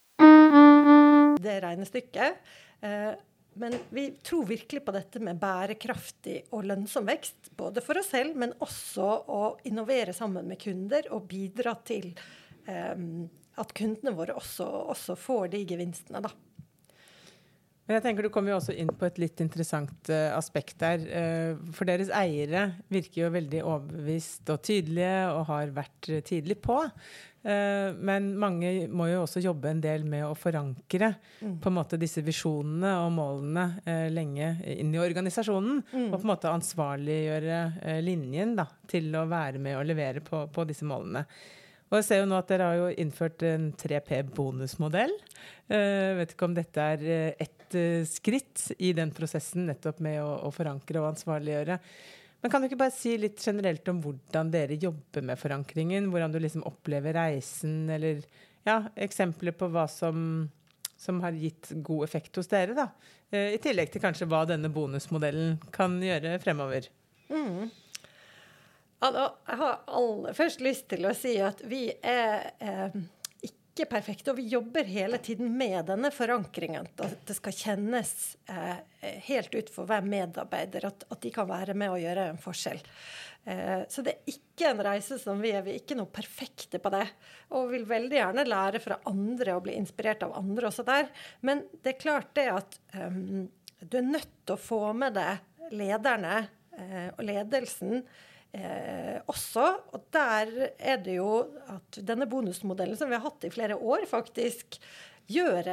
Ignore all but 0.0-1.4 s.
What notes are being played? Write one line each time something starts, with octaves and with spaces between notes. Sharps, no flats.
D#4
D4
D4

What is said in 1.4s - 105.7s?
det regnestykket. Uh, men vi tror virkelig på dette med bærekraftig og lønnsom vekst. Både for oss selv, men også å innovere sammen med kunder og bidra til um, at kundene våre også, også, får de gevinstene. da. Men jeg tenker Du kommer jo også inn på et litt interessant uh, aspekt der. Uh, for deres eiere virker jo veldig overbevist og tydelige og har vært uh, tidlig på. Uh, men mange må jo også jobbe en del med å forankre mm. på en måte disse visjonene og målene eh, lenge inn i organisasjonen. Mm. Og på en måte ansvarliggjøre eh, linjen da, til å være med og levere på, på, disse målene. Og jeg ser jo nå at Dere har jo innført en 3P-bonusmodell. Jeg vet ikke om dette er ett skritt i den prosessen nettopp med å, å forankre og ansvarliggjøre. Men kan du ikke bare si litt generelt om hvordan dere jobber med forankringen? Hvordan du liksom opplever reisen, eller ja, eksempler på hva som, som har gitt god effekt hos dere, da. Uh, I tillegg til kanskje hva denne bonusmodellen kan gjøre fremover. Mm. Da, jeg har aller først lyst til å si at vi er eh, ikke perfekte. Og vi jobber hele tiden med denne forankringen. At det skal kjennes eh, helt ut for hver medarbeider at, at, de kan være med og gjøre en forskjell. Eh, så det er ikke en reise som vi er. Vi er ikke noe perfekte på det. Og vil veldig gjerne lære fra andre og bli inspirert av andre også der. Men det er klart det at um, du er nødt til å få med deg lederne eh, og ledelsen eh, også. Og der er det jo at denne bonusmodellen som vi har hatt i flere år, faktisk gjør